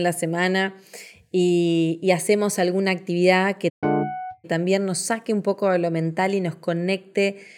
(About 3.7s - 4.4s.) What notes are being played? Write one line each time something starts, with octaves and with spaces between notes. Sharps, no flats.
D3 G#3 D4 F4 F#5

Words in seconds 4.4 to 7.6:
también nos saque un poco de lo mental y nos conecte